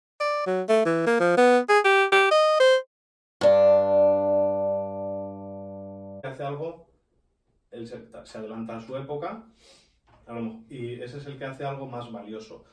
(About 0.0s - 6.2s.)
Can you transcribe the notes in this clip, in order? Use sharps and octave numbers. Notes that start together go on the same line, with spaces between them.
D5
F#3
A3
E3
A#3
F3
B3
G#4
G4
G4
D#5
C5
G2 D4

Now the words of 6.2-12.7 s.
hace algo, él se, adelanta a su época y ese es el que hace algo más valioso,